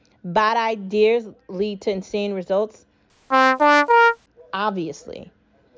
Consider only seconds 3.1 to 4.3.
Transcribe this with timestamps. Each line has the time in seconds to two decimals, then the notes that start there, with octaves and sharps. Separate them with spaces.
3.32 C4
3.61 D4
3.89 A#4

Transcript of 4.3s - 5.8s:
Obviously.